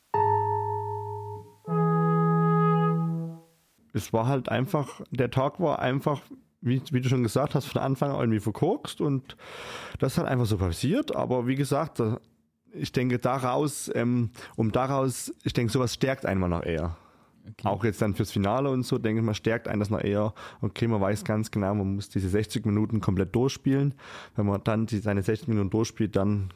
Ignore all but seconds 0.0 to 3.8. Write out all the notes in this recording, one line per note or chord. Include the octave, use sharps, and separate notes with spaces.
G#2 G#4 A5 A#5
E3 G#4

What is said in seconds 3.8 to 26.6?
es war halt einfach, der Tag war einfach, wie, wie du schon gesagt hast, von Anfang an irgendwie verkorkst und das hat einfach so passiert. Aber wie gesagt, ich denke daraus, ähm, um daraus, ich denke, sowas stärkt einen noch eher. Okay. Auch jetzt dann fürs Finale und so, denke ich mal, stärkt einen das noch eher. Okay, man weiß ganz genau, man muss diese 60 Minuten komplett durchspielen. Wenn man dann die, seine 60 Minuten durchspielt, dann